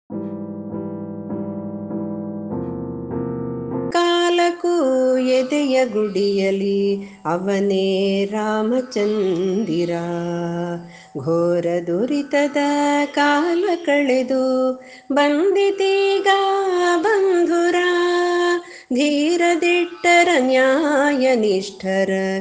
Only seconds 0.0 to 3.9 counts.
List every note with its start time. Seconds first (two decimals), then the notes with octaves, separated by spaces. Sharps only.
0.10 G#2 E3 G3
0.70 G#2 E3 G3
1.29 G#2 E3 G3
1.90 G#2 E3 G3
2.50 E2 C3 F3 A#3
3.10 E2 C3 F3 A#3
3.71 C3 F3 A#3